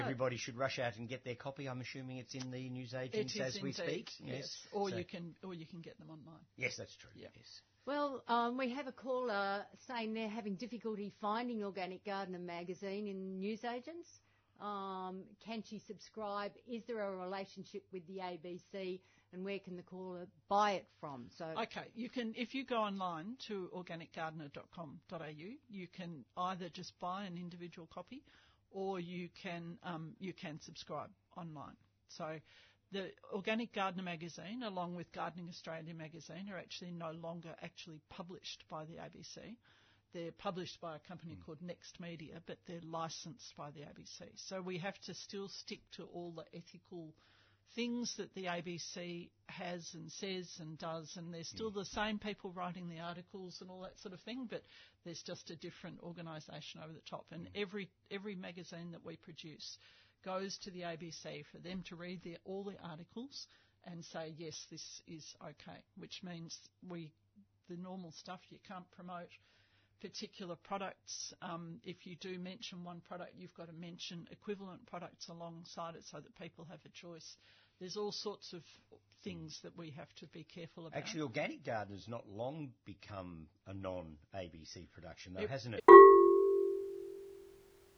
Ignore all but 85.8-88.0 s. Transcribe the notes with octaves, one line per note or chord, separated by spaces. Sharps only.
F4 G4 A4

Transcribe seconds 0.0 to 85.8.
everybody should rush out and get their copy. I'm assuming it's in the newsagents It is as we indeed, speak. Yes. Or So- you can or you can get them online. Yes, that's true. Yeah. Yes. Well, um, we have a caller saying they're having difficulty finding Organic Gardener magazine in newsagents. Um, can she subscribe? Is there a relationship with the ABC? And where can the caller buy it from? So, Okay, you can if you go online to organicgardener.com.au, you can either just buy an individual copy, or you can um, you can subscribe online. So. The Organic Gardener magazine, along with Gardening Australia magazine, are actually no longer actually published by the ABC. They're published by a company hmm. called Next Media, but they're licensed by the ABC. So we have to still stick to all the ethical things that the ABC has and says and does, and there's still hmm. the same people writing the articles and all that sort of thing, but there's just a different organisation over the top. And hmm. every every magazine that we produce goes to the ABC for them to read the, all the articles and say yes, this is okay, which means we the normal stuff you can't promote particular products. Um, if you do mention one product, you've got to mention equivalent products alongside it so that people have a choice. There's all sorts of things that we have to be careful about. Actually, Organic Gardener's not long become a non-ABC production, though, hasn't it?